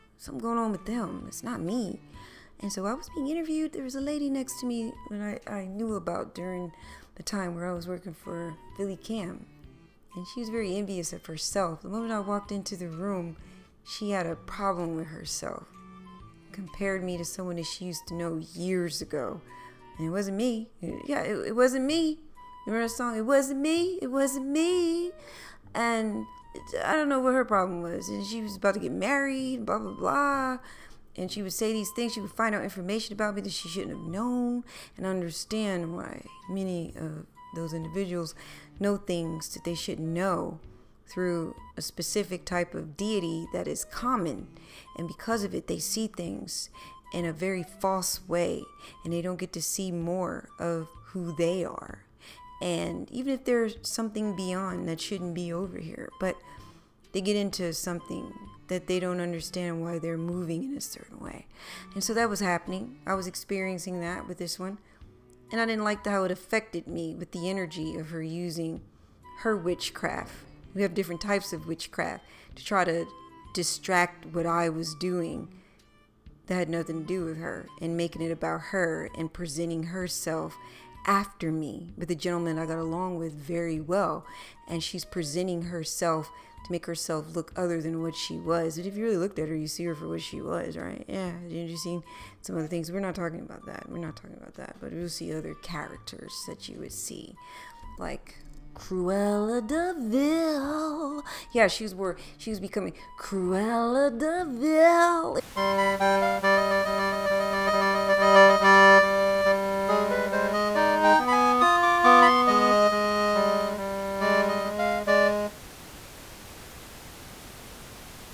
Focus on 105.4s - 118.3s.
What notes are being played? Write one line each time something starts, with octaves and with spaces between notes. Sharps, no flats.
G3 C6
B5
G3 G5
F5
G3 D5
D#5
D5
G3 D#5
D5
D#5
G3 D5
D#5
D5
D#5
G3
D5
D#5
D5
G3 D#5
D5
D#5
G3 D5
G3
G3
G#3 G#4
B4
G#3 C5
D#5
D#4 D5
G5
B3
B5
G#5
F4 D#6
D6
B3 D6
B5
C6
G#3 D#5
G#3
G3
G3
G#3 D5
D#5
G#3
F5
G#3 D5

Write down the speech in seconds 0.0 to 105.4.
something going on with them. It's not me. And so I was being interviewed. There was a lady next to me that I, I knew about during the time where I was working for PhillyCAM. And she was very envious of herself. The moment I walked into the room, she had a problem with herself. Compared me to someone that she used to know years ago. And it wasn't me. Yeah, it, it wasn't me. You Remember that song? It wasn't me. It wasn't me. And I don't know what her problem was. And she was about to get married, blah, blah, blah. And she would say these things. She would find out information about me that she shouldn't have known and understand why many of those individuals know things that they shouldn't know through a specific type of deity that is common. And because of it, they see things in a very false way and they don't get to see more of who they are. And even if there's something beyond that shouldn't be over here, but they get into something that they don't understand why they're moving in a certain way. And so that was happening. I was experiencing that with this one. And I didn't like how it affected me with the energy of her using her witchcraft. We have different types of witchcraft to try to distract what I was doing that had nothing to do with her and making it about her and presenting herself after me with the gentleman I got along with very well. And she's presenting herself to make herself look other than what she was. But if you really looked at her, you see her for what she was, right? Yeah, you seen some other things. We're not talking about that. We're not talking about that. But you'll see other characters that you would see, like Cruella de Vil. Yeah, she was were she was becoming Cruella de Vil.